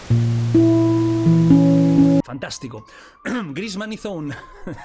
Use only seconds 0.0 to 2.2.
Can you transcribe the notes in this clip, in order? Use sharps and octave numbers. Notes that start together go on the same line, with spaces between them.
A#2
E4
E3
C#4
C#4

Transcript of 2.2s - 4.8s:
Fantástico. Grisman hizo un.